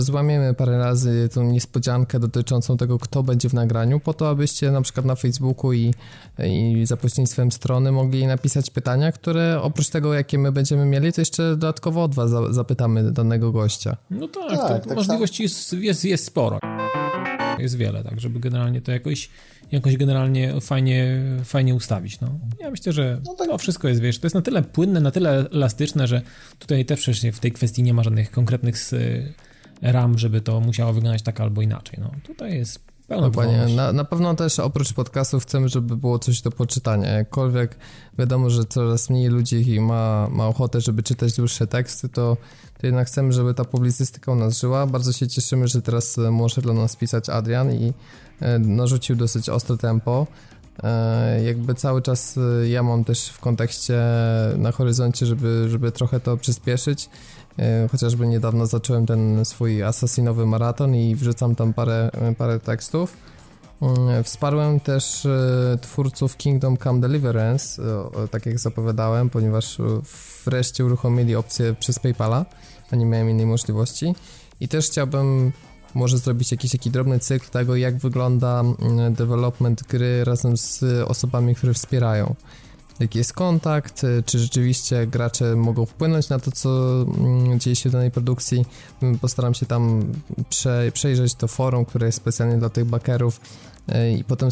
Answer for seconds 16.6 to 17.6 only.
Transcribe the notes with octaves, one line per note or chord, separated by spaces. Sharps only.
A2 E3
C5
D3 E3
C3 F#3
C4 C#4 F#4
A#2 D3 C#4 D#4 A5 F#6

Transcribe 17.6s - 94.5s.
jest wiele, tak, żeby generalnie to jakoś, jakoś generalnie fajnie, fajnie ustawić, no. Ja myślę, że No tak. to wszystko jest, wiesz, to jest na tyle płynne, na tyle elastyczne, że tutaj też przecież w tej kwestii nie ma żadnych konkretnych s- ram, żeby to musiało wyglądać tak albo inaczej, no. Tutaj jest Dokładnie. wolność. Na, na pewno też oprócz podcastów chcemy, żeby było coś do poczytania. Jakkolwiek wiadomo, że coraz mniej ludzi ma, ma ochotę, żeby czytać dłuższe teksty, to, to jednak chcemy, żeby ta publicystyka u nas żyła. Bardzo się cieszymy, że teraz może dla nas pisać Adrian i e, narzucił dosyć ostre tempo. E, jakby cały czas e, ja mam też w kontekście na horyzoncie, żeby, żeby trochę to przyspieszyć. E, Chociażby niedawno zacząłem ten swój asasinowy maraton i wrzucam tam parę, parę tekstów. Mm, Wsparłem też e, twórców Kingdom Come Deliverance, e, tak jak zapowiadałem, ponieważ e, wreszcie uruchomili opcję przez PayPala, a nie miałem innej możliwości. I też chciałbym może zrobić jakiś taki drobny cykl tego, jak wygląda mm, development gry razem z osobami, które wspierają. Jaki jest kontakt, e, czy rzeczywiście gracze mogą wpłynąć na to, co mm, dzieje się w danej produkcji. Mm, Postaram się tam prze, przejrzeć to forum, które jest specjalnie dla tych bakerów e, i potem